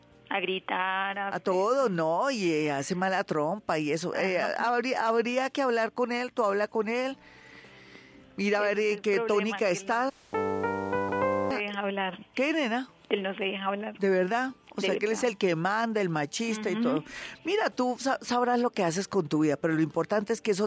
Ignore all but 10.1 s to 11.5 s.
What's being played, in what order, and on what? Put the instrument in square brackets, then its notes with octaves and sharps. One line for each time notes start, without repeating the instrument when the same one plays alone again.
[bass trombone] G2 [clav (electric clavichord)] A4
[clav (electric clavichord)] A#4
B4
B4
C5